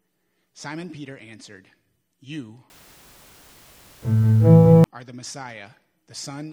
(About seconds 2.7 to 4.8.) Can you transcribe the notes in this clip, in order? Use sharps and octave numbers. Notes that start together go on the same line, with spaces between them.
A2
E3